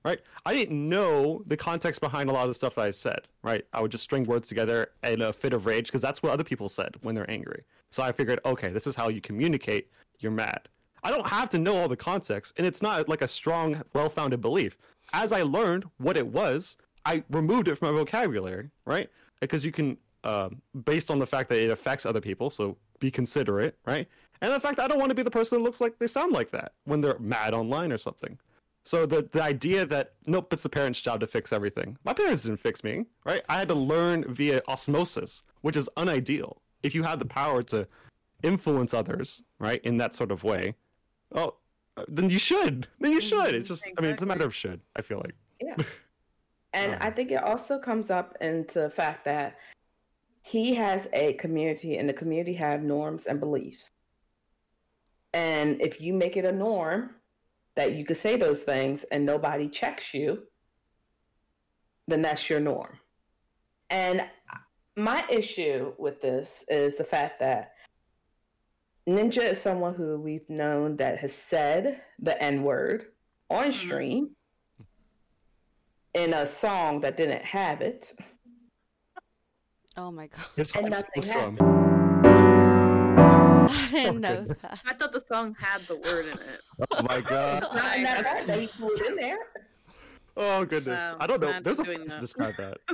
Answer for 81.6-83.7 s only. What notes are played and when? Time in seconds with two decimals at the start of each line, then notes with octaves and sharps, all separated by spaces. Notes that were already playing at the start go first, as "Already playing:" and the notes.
Already playing: F#2 E3 G3 D4
82.24 G2 F#3 B3 D4
83.17 F#2 E3 B3 D4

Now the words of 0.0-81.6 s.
Right? I didn't know the context behind a lot of the stuff that I said. Right? I would just string words together in a fit of rage because that's what other people said when they're angry. So I figured, okay, this is how you communicate. You're mad. I don't have to know all the context, and it's not like a strong, well-founded belief. As I learned what it was, I removed it from my vocabulary. Right? Because you can, uh, based on the fact that it affects other people, so be considerate. Right? And the fact I don't want to be the person that looks like they sound like that when they're mad online or something. So the the idea that nope, it's the parents' job to fix everything. My parents didn't fix me, right? I had to learn via osmosis, which is unideal. If you have the power to influence others, right, in that sort of way, oh, then you should. Then you should. It's just, I mean, it's a matter of should. I feel like. Yeah. And I think it also comes up into the fact that he has a community and the community have norms and beliefs. And if you make it a norm that you could say those things and nobody checks you, then that's your norm. And my issue with this is the fact that Ninja is someone who we've known that has said the N word on Mhm. stream in a song that didn't have it. Oh my god. His And heart's nothing from.